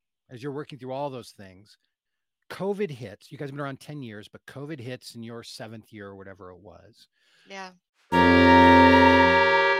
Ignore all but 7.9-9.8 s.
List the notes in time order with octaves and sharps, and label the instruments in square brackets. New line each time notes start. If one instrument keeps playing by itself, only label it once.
[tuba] F2 [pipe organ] G4 A#4 C#5 [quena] A#5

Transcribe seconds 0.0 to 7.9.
as you're working through all those things covid hits. You guys have been around 10 years but covid hits in your seventh year or whatever it was. Yeah.